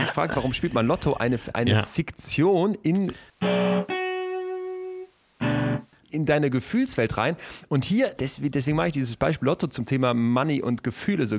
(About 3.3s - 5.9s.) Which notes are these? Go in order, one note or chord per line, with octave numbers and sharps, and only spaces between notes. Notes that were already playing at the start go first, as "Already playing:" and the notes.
F#3 G#4 C5 D5
F#4
D2 B2 D4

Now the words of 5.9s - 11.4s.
in deine Gefühlswelt rein. Und hier, deswegen, deswegen mache ich dieses Beispiel Lotto zum Thema Money und Gefühle so